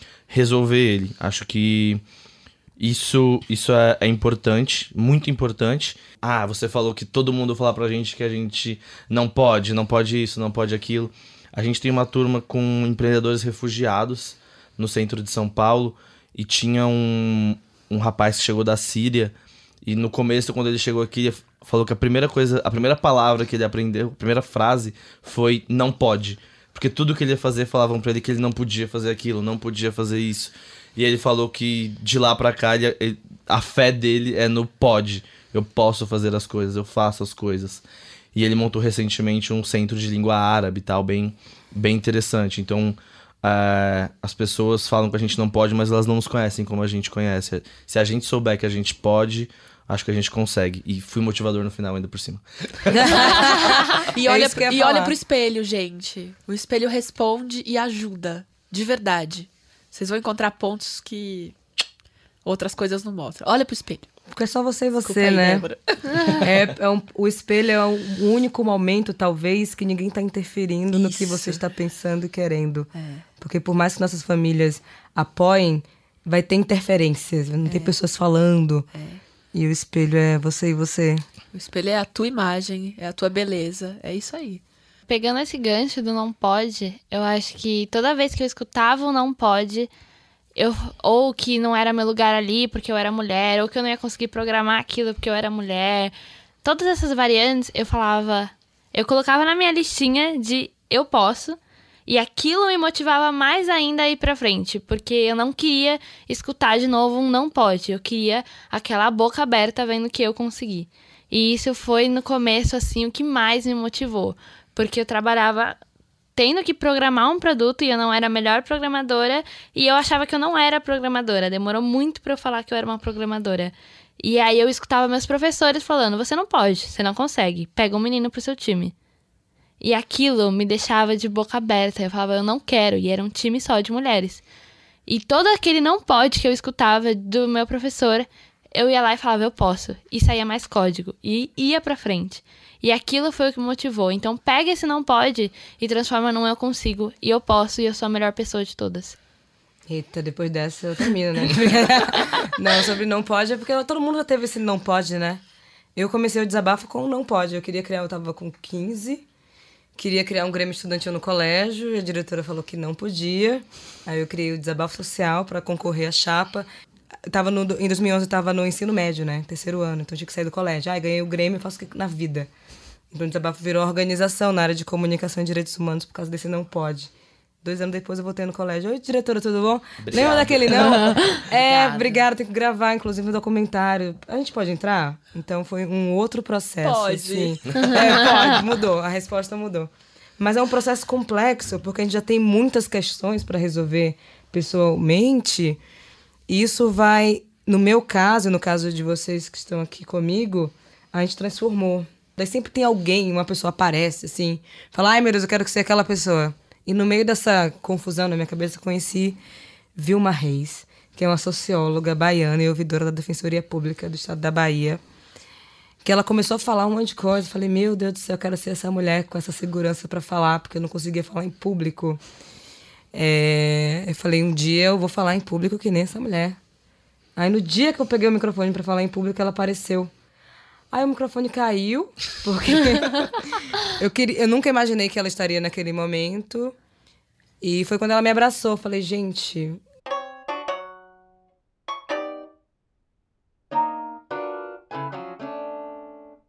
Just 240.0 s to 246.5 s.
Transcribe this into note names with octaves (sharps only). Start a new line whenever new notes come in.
C4 C#5
D4 F#4
F#3 C#5 F#5
C#6
B3 D#4 G4 D5
A#3 D#4 C#5
D4 F4 F#4 A#4 B4 D5
C#3 E4 A4 B4 G#5
F3 F#3 C#4 F4 F#4
A3 C#4 D4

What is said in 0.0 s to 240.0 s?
resolver ele. Acho que isso, isso é, é, importante, muito importante. Ah, você falou que todo mundo fala pra gente que a gente não pode, não pode isso, não pode aquilo. A gente tem uma turma com empreendedores refugiados no centro de São Paulo e tinha um, um rapaz que chegou da Síria e no começo, quando ele chegou aqui, falou que a primeira coisa, a primeira palavra que ele aprendeu, a primeira frase foi não pode. Porque tudo que ele ia fazer falavam para ele que ele não podia fazer aquilo, não podia fazer isso. E ele falou que de lá para cá ele, ele, a fé dele é no pode. Eu posso fazer as coisas, eu faço as coisas. E ele montou recentemente um centro de língua árabe e tal, bem, bem interessante. Então, é, as pessoas falam que a gente não pode, mas elas não nos conhecem como a gente conhece. Se a gente souber que a gente pode, acho que a gente consegue. E fui motivador no final, ainda por cima. e olha, é e olha pro espelho, gente. O espelho responde e ajuda. De verdade. Vocês vão encontrar pontos que outras coisas não mostram. Olha pro espelho. Porque é só você e você, aí, né? é, é um, o espelho é o único momento, talvez, que ninguém está interferindo Isso. no que você está pensando e querendo. É. Porque por mais que nossas famílias apoiem, vai ter interferências, não é. tem pessoas falando. É. E o espelho é você e você. O espelho é a tua imagem, é a tua beleza, é isso aí. Pegando esse gancho do não pode, eu acho que toda vez que eu escutava o não pode, eu, ou que não era meu lugar ali porque eu era mulher, ou que eu não ia conseguir programar aquilo porque eu era mulher. Todas essas variantes eu falava, eu colocava na minha listinha de eu posso, e aquilo me motivava mais ainda a ir pra frente, porque eu não queria escutar de novo um não pode, eu queria aquela boca aberta vendo que eu consegui. E isso foi no começo assim o que mais me motivou, porque eu trabalhava tendo que programar um produto e eu não era a melhor programadora e eu achava que eu não era programadora. Demorou muito para eu falar que eu era uma programadora. E aí eu escutava meus professores falando: "Você não pode, você não consegue. Pega um menino pro seu time". E aquilo me deixava de boca aberta. Eu falava: "Eu não quero". E era um time só de mulheres. E todo aquele não pode que eu escutava do meu professor, eu ia lá e falava: "Eu posso". E saía mais código e ia para frente. E aquilo foi o que me motivou. Então pega esse não pode e transforma num eu consigo. E eu posso e eu sou a melhor pessoa de todas. Eita, depois dessa eu termino, né? não, sobre não pode é porque todo mundo já teve esse não pode, né? Eu comecei o desabafo com não pode. Eu queria criar, eu tava com 15, queria criar um grêmio estudantil no colégio, e a diretora falou que não podia. Aí eu criei o desabafo social para concorrer à chapa. Tava no, em 2011 eu tava no ensino médio, né? Terceiro ano, então tinha que sair do colégio. Ai, ganhei o grêmio, faço o que na vida. Então o desabafo virou organização na área de comunicação e direitos humanos por causa desse não pode. Dois anos depois eu voltei no colégio. Oi, diretora, tudo bom? Obrigado. Lembra daquele não? é, obrigada, tem que gravar, inclusive, um documentário. A gente pode entrar? Então foi um outro processo. Pode. Assim. é, pode, mudou. A resposta mudou. Mas é um processo complexo, porque a gente já tem muitas questões para resolver pessoalmente. E isso vai, no meu caso, no caso de vocês que estão aqui comigo, a gente transformou. Daí sempre tem alguém, uma pessoa aparece assim, fala, ai meu Deus, eu quero que seja aquela pessoa. E no meio dessa confusão na minha cabeça, conheci Vilma Reis, que é uma socióloga baiana e ouvidora da Defensoria Pública do Estado da Bahia. Que ela começou a falar um monte de coisa. Eu falei, meu Deus do céu, eu quero ser essa mulher com essa segurança para falar, porque eu não conseguia falar em público. É, eu falei, um dia eu vou falar em público que nem essa mulher. Aí no dia que eu peguei o microfone para falar em público, ela apareceu. Aí o microfone caiu, porque eu, queria, eu nunca imaginei que ela estaria naquele momento. E foi quando ela me abraçou. Falei, gente,